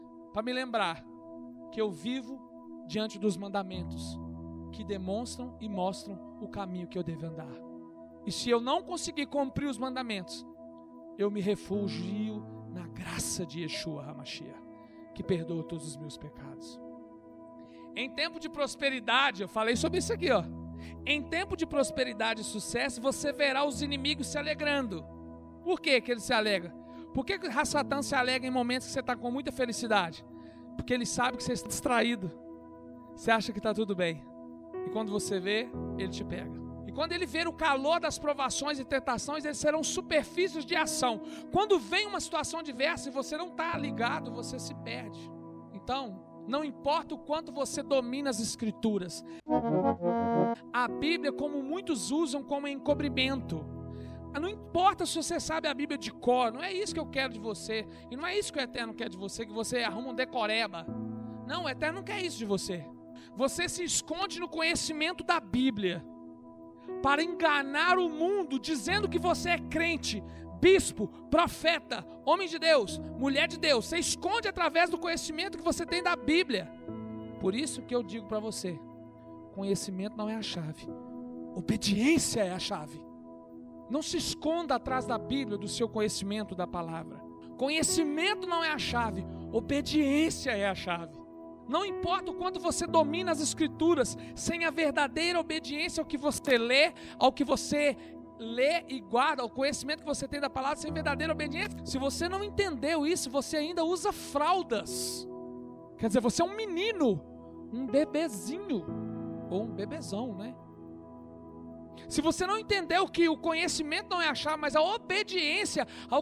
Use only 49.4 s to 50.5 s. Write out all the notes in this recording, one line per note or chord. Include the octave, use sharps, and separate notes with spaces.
D#2 B3 D#4
A#3
D#3 F#3
F#2 A#3 C#4
F3
A#3
F#2
D#3 F#3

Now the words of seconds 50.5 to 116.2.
a Bíblia, como muitos usam como encobrimento. Não importa se você sabe a Bíblia de cor, não é isso que eu quero de você. E não é isso que o Eterno quer de você, que você arruma um decoreba. Não, o Eterno não quer isso de você. Você se esconde no conhecimento da Bíblia para enganar o mundo, dizendo que você é crente, bispo, profeta, homem de Deus, mulher de Deus. Você esconde através do conhecimento que você tem da Bíblia. Por isso que eu digo para você: conhecimento não é a chave, obediência é a chave. Não se esconda atrás da Bíblia, do seu conhecimento da palavra. Conhecimento não é a chave, obediência é a chave. Não importa o quanto você domina as Escrituras, sem a verdadeira obediência ao que você lê, ao que você lê e guarda, ao conhecimento que você tem da palavra, sem verdadeira obediência. Se você não entendeu isso, você ainda usa fraldas. Quer dizer, você é um menino, um bebezinho, ou um bebezão, né? Se você não entendeu que o conhecimento não é a chave, mas a obediência ao